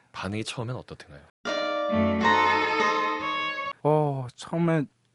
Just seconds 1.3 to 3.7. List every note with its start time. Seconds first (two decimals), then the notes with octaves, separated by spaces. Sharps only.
1.45 D#4 D5 F5
1.89 F#2 A3
2.21 D#4 F#4 A4 C5 A#5
2.80 C5 D#5
3.22 C#5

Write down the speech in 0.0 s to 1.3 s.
반응이 처음엔 어떻던가요?